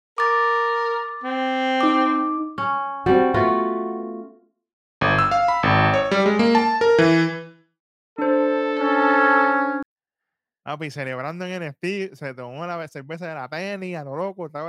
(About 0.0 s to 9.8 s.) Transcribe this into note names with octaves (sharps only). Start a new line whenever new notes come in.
A#4 D6 A6
C4
D#4 D6
C#4
G3 C4 F#4
A3 B3 F4 F#4
G1
E6
F5
B5
G#1
C#5
G3
G#3
A#3
A5
A#4
E3
D4 A4 C5
C#4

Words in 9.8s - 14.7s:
Papi, celebrando en NXT, se tomó la cerveza de la tenis, a lo loco, estaba